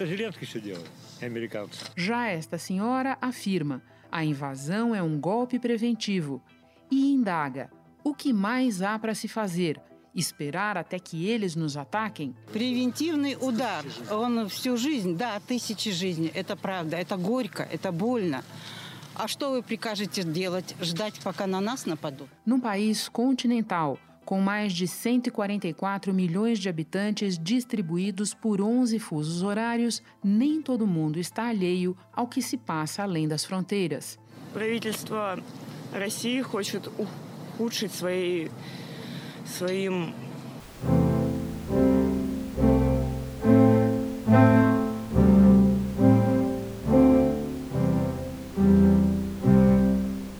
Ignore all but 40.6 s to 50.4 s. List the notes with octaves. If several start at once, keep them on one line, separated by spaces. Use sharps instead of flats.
E2 C3 E3 A3 C4
D2 C3 G3 C4
C2 C3 A3 C4
A2 A3 C4
A2 A3 C4
D2 C3 G3
A2 G3 C4
D2 D3 A3 C4
E2 C3 E3 G3 C4
E2 C3 G3
C2 C3 G3 C4